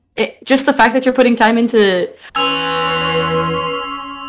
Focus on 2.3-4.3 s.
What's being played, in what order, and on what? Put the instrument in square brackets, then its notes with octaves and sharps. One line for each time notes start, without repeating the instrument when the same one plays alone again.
[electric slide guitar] E2 G#5 [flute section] C#4 C6 [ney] B4 [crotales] E6 F7